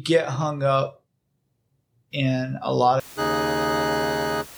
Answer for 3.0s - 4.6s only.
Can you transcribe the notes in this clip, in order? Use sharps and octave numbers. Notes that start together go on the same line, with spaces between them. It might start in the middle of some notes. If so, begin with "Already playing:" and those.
D#2 C#3 D#4 G#4 F#6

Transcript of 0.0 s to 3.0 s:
get hung up in a lot